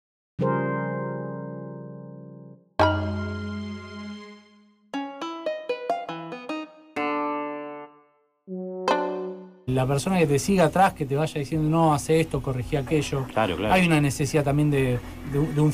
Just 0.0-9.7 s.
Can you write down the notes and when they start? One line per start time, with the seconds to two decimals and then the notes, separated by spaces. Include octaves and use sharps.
0.39 C#3 F3 G3 G#4 A#4 C5
2.79 F#2 G#3 D#4 G#5 B5 C6 F6
4.94 C#4
5.21 E4
5.46 D#5
5.69 B4
5.90 F5
6.09 E3
6.32 B3
6.49 D#4
6.96 D3
8.49 F#3
8.88 D4 C5